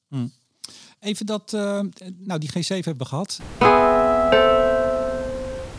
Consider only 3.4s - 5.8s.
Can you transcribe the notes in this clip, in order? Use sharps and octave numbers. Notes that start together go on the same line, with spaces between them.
B3 C4 G#4 E5
A4 C5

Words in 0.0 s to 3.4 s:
Hm. Even dat, uh, nou die G7 hebben we gehad.